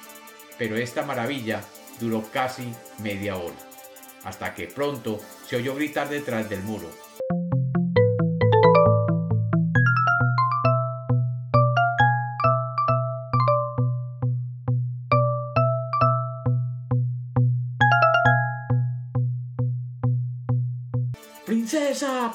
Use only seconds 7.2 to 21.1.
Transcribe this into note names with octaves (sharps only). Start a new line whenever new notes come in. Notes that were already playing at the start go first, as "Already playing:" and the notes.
Already playing: C5
F3
C3
F3
A2 B4
E3
A2 B4
A4 A5
E3 B4 B5
D5 D6
A2
E3
A2
E3
B2 G#6
F6
E6
F5 F6
B2
C6
D6
B2 E5 E6
B2
B2 D5 D6
F5 F6
B2 G#5 G#6
D6
B2 E5 E6
D6
B2 E5 E6
B2 D6
C6
D5 D6
B2
B2
B2
B2 D5 D6
B2 E5 E6
D6
B2 E5 E6
B2
B2
B2
B2 G#5 G#6
F5 F6
E5 E6
F5 F6
B2 G#5 G#6
B2
B2
B2
B2
B2
B2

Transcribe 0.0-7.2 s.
Pero esta maravilla duró casi media hora hasta que pronto se oyó gritar detrás del muro.